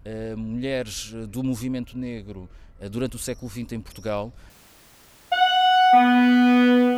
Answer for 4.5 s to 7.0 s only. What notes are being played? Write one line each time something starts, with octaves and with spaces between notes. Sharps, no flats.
F#5
B3